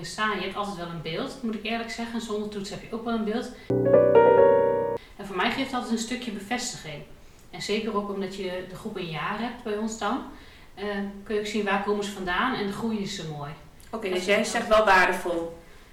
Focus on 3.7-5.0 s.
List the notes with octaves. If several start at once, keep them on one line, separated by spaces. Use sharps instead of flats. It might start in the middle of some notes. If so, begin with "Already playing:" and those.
Already playing: B1 B2 G3 C#4 G4 B4
C#5
B4 D5
A#4
B4
A#4 C#5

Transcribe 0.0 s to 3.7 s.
staan. Je hebt altijd wel een beeld, moet ik eerlijk zeggen. Zonder toets heb je ook wel een beeld.